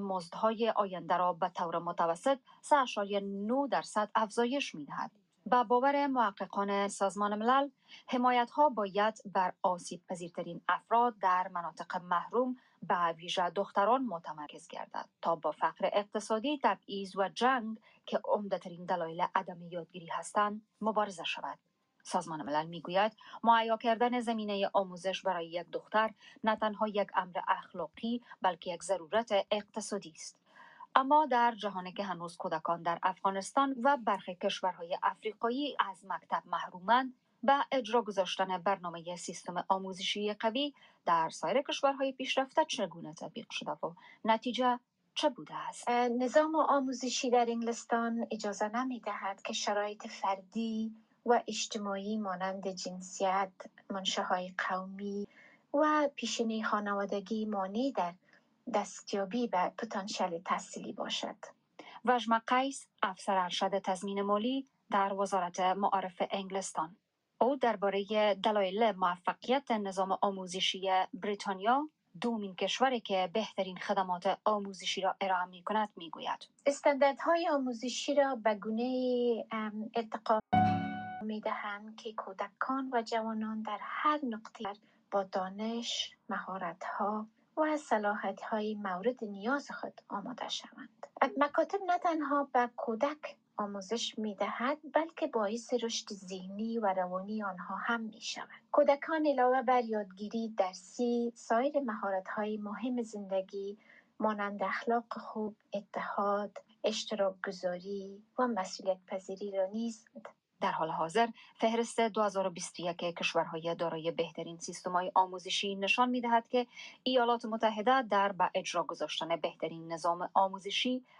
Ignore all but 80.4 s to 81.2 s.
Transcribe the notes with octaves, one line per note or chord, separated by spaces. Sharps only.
G#2 F3 G#3 C#4 F#5